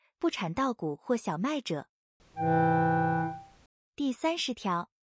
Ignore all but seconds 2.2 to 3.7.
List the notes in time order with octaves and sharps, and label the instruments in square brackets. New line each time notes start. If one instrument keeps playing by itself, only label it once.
[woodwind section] G#2 C3 G5 [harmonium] E3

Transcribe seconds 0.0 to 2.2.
不产稻谷或小麦者。